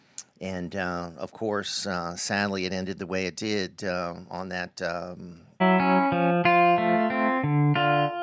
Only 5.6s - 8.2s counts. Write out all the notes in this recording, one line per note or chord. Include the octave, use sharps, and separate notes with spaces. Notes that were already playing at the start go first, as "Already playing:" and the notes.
Already playing: F#3 E4
C#4
F3
F3 F4
A3
C4
D3
D3 F4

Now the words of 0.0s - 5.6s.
And uh, of course, uh, sadly, it ended the way it did uh, on that um,